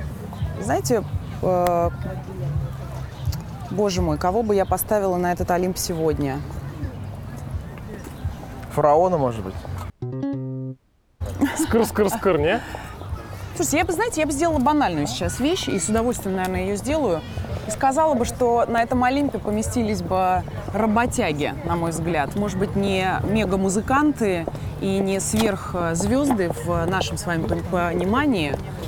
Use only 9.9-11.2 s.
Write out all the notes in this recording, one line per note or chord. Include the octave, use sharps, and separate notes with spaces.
B2
C3
C#4
C3